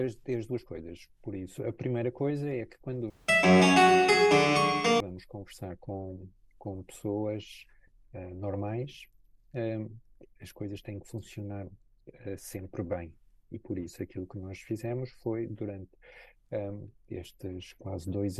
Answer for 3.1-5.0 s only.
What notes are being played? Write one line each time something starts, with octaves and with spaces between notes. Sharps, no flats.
E5
F#2
C#4
F#4
G#4
D3
C#6
A#3